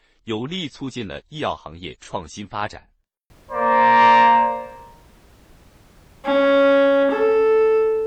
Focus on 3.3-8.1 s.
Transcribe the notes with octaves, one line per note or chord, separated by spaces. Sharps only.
A#3 C5 D5 A#5
C#4
A4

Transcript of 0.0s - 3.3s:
有力促进了医药行业创新发展。